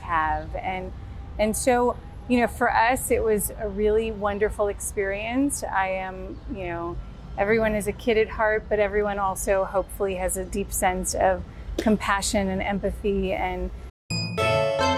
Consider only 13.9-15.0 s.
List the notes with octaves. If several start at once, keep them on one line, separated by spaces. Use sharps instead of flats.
A2 E3 F3 D#7
F#2 A#2 F3 A4 C#5 E5
D3
F2 C4 A4 C5 G6